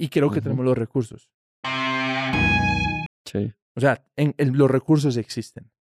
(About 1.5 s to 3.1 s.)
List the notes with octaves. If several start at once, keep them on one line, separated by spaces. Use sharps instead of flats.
C3
C#2 F#2 B2 D#3 G#5